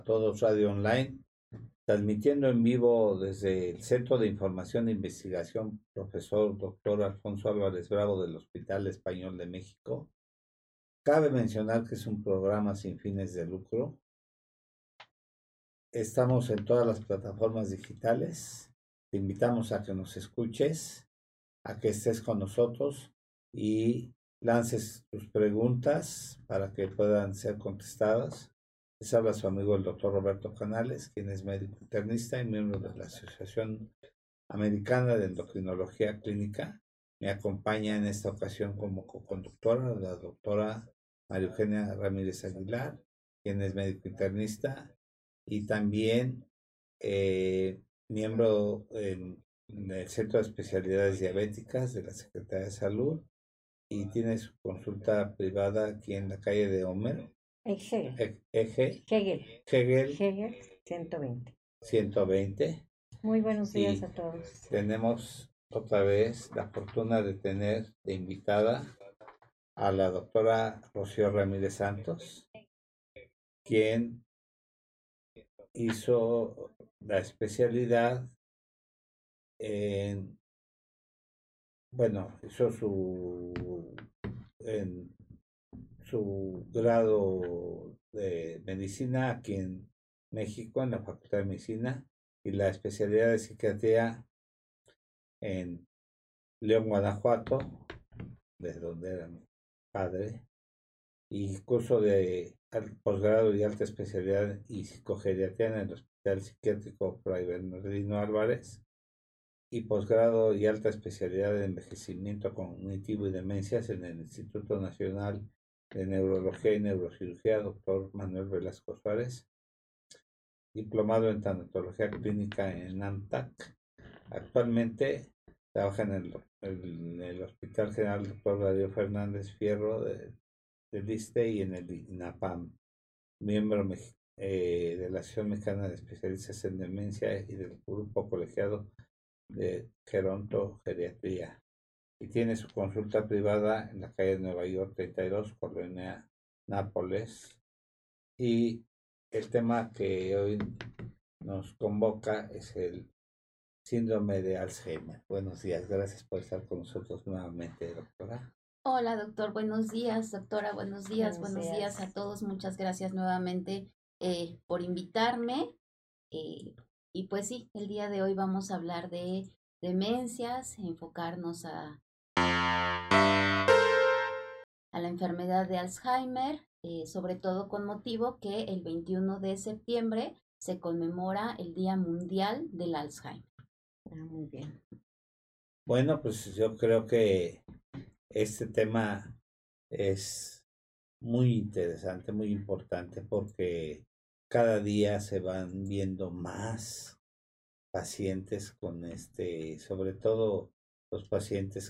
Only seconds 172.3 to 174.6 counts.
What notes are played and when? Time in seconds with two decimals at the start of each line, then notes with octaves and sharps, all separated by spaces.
172.37 F2
173.11 G2 E5
173.68 A4 A#4 C5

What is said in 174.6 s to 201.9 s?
a la enfermedad de Alzheimer, eh, sobre todo con motivo que el 21 de septiembre se conmemora el Día Mundial del Alzheimer. Ah, muy bien. Bueno, pues yo creo que este tema es muy interesante, muy importante, porque cada día se van viendo más pacientes con este, sobre todo los pacientes